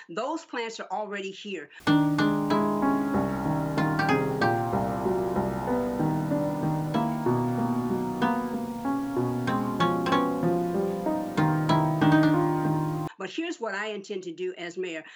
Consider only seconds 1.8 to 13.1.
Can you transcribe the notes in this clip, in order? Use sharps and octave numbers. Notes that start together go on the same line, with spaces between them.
D#3 D4
G#3 D4
G#3 E4
C#4
C2
D#3
D#3 F4
G4
C3 G#4
A#2 G4
C2
F#3
C2
B3
D#3
D4
D#3
A#3 E4
B2
A#3
F#3
A#3 B3
A#3
C#4
B2
G#3 C4
F3 C#4
C4
B3 C#4
F3
G3
D#4
D#3 F4
D#3 E4
D#3 D4
D#4
D4
F4
D#3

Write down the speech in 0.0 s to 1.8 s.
Those plants are already here.